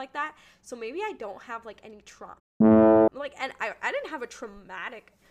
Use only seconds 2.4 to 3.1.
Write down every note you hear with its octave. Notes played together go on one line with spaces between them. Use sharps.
A2 A3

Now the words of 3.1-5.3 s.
Like and I I didn't have a traumatic